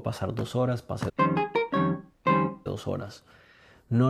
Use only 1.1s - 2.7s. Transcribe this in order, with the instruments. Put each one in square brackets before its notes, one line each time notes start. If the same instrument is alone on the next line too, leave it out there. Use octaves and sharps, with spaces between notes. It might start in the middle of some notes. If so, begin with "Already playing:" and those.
[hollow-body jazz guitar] F2 D#3 G3 C#4 C5
G#4
A#4
F2 D#3 G3 C#4 C#5
F2 D#3 G3 C#4 C5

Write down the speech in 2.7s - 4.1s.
dos horas. No